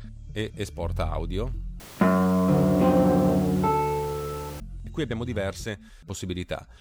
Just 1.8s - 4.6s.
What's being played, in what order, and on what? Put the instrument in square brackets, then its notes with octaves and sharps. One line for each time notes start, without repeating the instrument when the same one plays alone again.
[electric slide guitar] F#2
[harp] D2
[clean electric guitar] F2 B2 C4
A4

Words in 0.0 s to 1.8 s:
e esporta audio